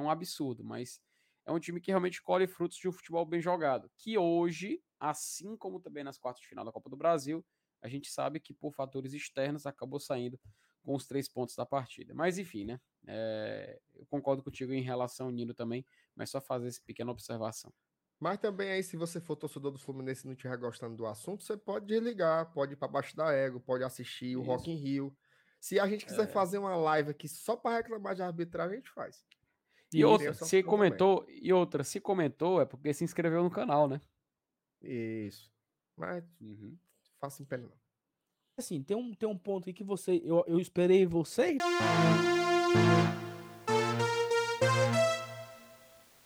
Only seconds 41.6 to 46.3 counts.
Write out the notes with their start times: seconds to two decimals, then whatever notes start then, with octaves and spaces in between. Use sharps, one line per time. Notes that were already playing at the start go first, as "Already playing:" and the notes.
Already playing: F4
41.80 A2 E3
42.74 A2 E3
43.67 A#2 A4
43.99 A#4
44.31 A#4
44.61 A#2 C5
44.93 E5